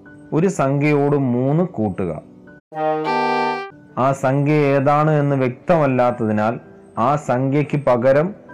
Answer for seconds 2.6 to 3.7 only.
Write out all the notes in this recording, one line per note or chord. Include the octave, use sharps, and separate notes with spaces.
D#3 D#5
D#3 B3 G4 A5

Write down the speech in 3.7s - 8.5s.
ആ സംഖ്യ ഏതാണ് എന്ന് വ്യക്തമല്ലാത്തതിനാൽ ആ സംഖ്യയ്ക്ക് പകരം